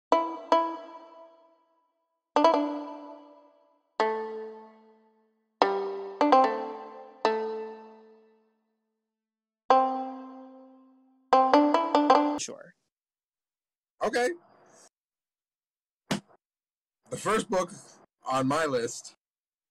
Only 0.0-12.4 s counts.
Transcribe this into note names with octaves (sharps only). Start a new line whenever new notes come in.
E4
E4
D4
E4
D4
A3
G3
D4
C4
A3
A3
C4
C4
D4
E4
D4
C4
D4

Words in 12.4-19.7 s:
Shore. okay the first book on my list